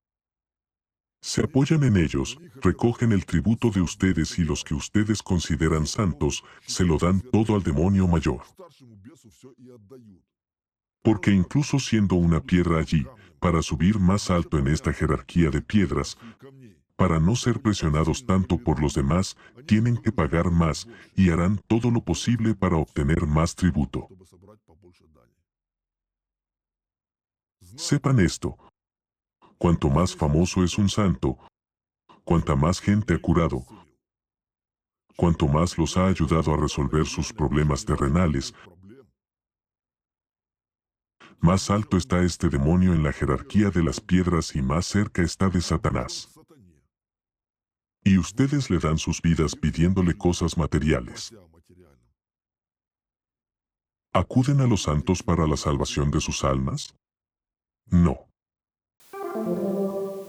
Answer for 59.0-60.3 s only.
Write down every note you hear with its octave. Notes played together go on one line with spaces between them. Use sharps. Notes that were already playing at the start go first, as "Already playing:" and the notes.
G4
F4
A3
F3
G3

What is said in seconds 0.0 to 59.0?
se apoyan en ellos, recogen el tributo de ustedes y los que ustedes consideran santos, se lo dan todo al demonio mayor. Porque incluso siendo una piedra allí, para subir más alto en esta jerarquía de piedras, para no ser presionados tanto por los demás, tienen que pagar más y harán todo lo posible para obtener más tributo. Sepan esto, Cuanto más famoso es un santo, cuanta más gente ha curado, cuanto más los ha ayudado a resolver sus problemas terrenales, más alto está este demonio en la jerarquía de las piedras y más cerca está de Satanás. Y ustedes le dan sus vidas pidiéndole cosas materiales. ¿Acuden a los santos para la salvación de sus almas? No.